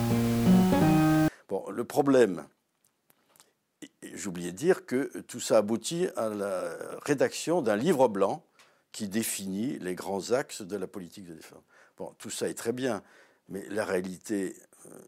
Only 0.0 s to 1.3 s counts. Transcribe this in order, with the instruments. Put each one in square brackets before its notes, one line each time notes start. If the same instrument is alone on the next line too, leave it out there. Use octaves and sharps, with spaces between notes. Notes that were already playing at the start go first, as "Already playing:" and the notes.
Already playing: [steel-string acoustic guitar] A#2
A#3
F#3
C#4
D#3 D#4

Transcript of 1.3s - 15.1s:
Bon, le problème, j'oubliais de dire que tout ça aboutit à la rédaction d'un livre blanc qui définit les grands axes de la politique de défense. Bon, tout ça est très bien, mais la réalité, euh,